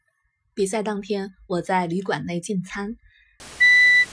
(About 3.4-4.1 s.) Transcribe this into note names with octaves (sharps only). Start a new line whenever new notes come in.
B6